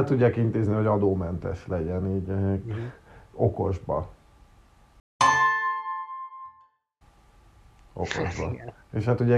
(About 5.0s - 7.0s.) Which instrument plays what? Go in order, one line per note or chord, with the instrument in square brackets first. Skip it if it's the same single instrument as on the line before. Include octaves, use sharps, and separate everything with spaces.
[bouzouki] A5 [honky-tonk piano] C6